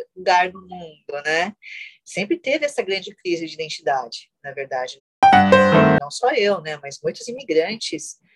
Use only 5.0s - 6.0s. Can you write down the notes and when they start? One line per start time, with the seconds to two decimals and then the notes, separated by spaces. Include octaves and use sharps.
5.23 G5
5.32 G2 F#5
5.52 C5
5.72 D#3 A3 C4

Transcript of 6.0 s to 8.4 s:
Não só eu, né? Mas muitos imigrantes